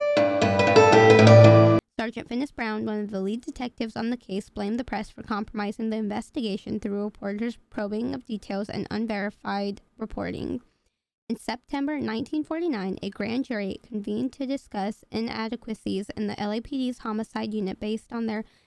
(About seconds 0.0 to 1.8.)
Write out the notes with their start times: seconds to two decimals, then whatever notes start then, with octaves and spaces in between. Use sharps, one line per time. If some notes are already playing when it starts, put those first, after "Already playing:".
Already playing: D5
0.17 G2
0.41 G2 B4
0.59 B4
0.67 G2
0.76 A4
0.92 A2 G4
1.10 B4
1.19 A2
1.27 D5
1.44 E3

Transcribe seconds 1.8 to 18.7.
Sergeant Finis Brown, one of the lead detectives on the case, blamed the press for compromising the investigation through reporters' probing of details and unverified reporting. In September 1949, a grand jury convened to discuss inadequacies in the LAPD's homicide unit based on their